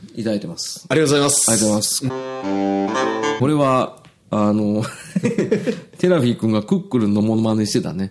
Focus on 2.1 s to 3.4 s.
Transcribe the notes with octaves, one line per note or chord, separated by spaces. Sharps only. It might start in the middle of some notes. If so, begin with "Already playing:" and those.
Already playing: C3
G2
A2
C3
A2
D3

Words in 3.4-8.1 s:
これは、あの、テラフィー君がクックルンのモノマネしてたね。